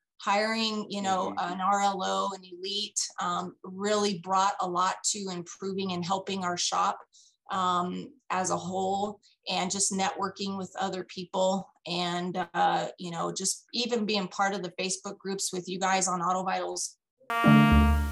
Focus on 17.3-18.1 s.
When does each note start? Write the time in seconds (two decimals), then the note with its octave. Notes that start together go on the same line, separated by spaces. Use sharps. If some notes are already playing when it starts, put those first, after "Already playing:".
Already playing: A#3
17.44 D3 A3 D4
17.72 D2